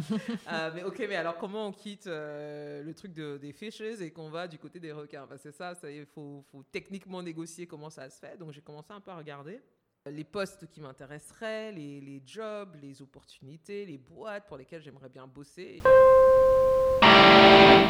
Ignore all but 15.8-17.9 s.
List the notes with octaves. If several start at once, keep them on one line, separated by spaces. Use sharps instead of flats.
C5
A2 G3 A#5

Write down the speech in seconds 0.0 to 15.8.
Euh, mais ok, mais alors, comment on quitte le truc de, des fishes et qu'on va du côté des requins? C'est ça, il faut, faut techniquement négocier comment ça se fait. Donc, j'ai commencé un peu à regarder les postes qui m'intéresseraient, les, jobs, les opportunités, les boîtes pour lesquelles j'aimerais bien bosser.